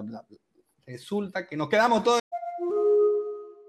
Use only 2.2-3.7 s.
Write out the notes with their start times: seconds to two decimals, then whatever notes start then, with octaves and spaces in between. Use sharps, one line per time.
2.32 F5
2.44 F5
2.59 F4
2.71 G#4